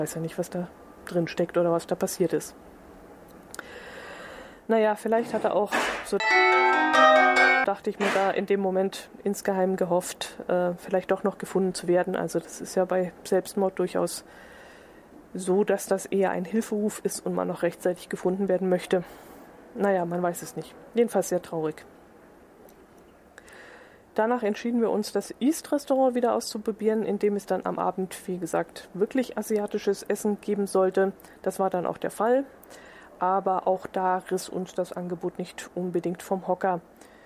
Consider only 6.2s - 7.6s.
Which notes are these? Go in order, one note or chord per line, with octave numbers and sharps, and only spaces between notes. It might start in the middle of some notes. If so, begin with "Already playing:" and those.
Already playing: A4 E5
F#4
C4
D#4
C4 D#5
F#4
C4 F#5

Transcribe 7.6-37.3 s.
dachte ich mir da in dem Moment insgeheim gehofft, äh, vielleicht doch noch gefunden zu werden. Also das ist ja bei Selbstmord durchaus so, dass das eher ein Hilferuf ist und man noch rechtzeitig gefunden werden möchte. Naja, man weiß es nicht. Jedenfalls sehr traurig. Danach entschieden wir uns, das East-Restaurant wieder auszuprobieren, in dem es dann am Abend, wie gesagt, wirklich asiatisches Essen geben sollte. Das war dann auch der Fall aber auch da riss uns das Angebot nicht unbedingt vom Hocker.